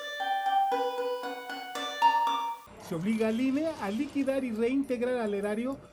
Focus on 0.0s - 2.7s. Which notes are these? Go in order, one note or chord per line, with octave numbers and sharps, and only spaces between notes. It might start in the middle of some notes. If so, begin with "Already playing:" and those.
Already playing: D5
G5
G5
B4
B4
F#5
F#5
D5
A#5
D6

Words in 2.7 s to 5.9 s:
Se obliga al INE a liquidar y reintegrar al erario